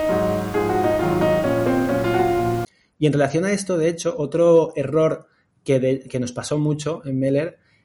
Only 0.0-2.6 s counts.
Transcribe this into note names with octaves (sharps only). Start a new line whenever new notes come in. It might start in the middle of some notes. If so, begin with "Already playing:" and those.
Already playing: D#4
G#2 F#3
G#2 F3 G#4
F#4
D#4
G#2 D#3 F#3 F4
D#4
A#2 F3 C#4
C4
A#2 F#3 C#4
F4
F#4
F4
A#2 F3